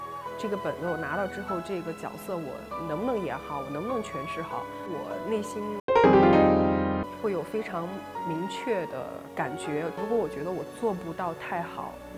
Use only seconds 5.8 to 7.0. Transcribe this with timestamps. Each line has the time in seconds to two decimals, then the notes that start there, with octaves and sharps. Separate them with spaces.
5.88 C5
5.95 A#4
6.03 F2 D#3 G3 C4 G#4
6.13 G4
6.23 F4
6.33 D#4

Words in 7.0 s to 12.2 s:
会有非常明确的感觉。如果我觉得我做不到太好，